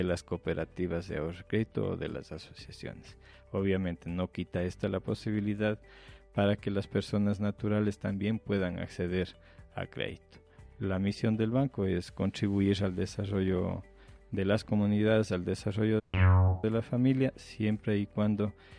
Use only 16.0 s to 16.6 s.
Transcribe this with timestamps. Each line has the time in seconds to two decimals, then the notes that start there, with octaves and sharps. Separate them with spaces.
16.14 F#2